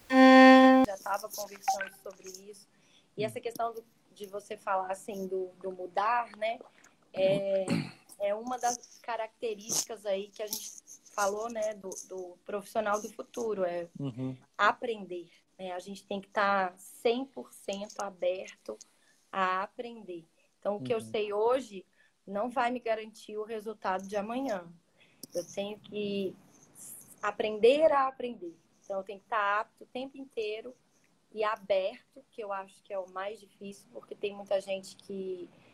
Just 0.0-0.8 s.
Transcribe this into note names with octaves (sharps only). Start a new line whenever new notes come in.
C4